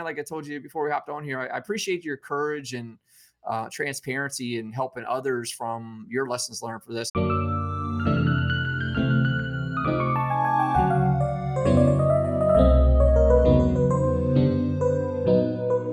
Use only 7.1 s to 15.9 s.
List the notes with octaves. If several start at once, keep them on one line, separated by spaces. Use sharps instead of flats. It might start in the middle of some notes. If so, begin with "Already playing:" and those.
F#2 D3 F#3 A#3 D4 D6
E6
F6
F2 C3 E3 A3 D4 E6
F6
F#6
F6
F#6
F#6
G6
D2 C3 E3 A3 C4 F6
F#6
F#6
F#6
D#6
C3 F3 A3 C4 D#4 D6
C#6
A5
G#5
G#5
G5
D2 C#3 F#3 F#5
F5
D5
C5
F2 C#3 F#3 B3 E4 C#5
D5
D5
D#5
E5
D#5
D#5
E5
C2 B2 F#3 A3 C4 D#5
C#5
A#4
B4
E2 C#3 F#3 B3 D#4
B4
B4
C5
F#2 D3 G3 B3 D4
B4
A#2 F#3 B3 D#4
B4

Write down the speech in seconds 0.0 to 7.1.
Like I told you before we hopped on here, I, I appreciate your courage and uh, transparency and helping others from your lessons learned for this.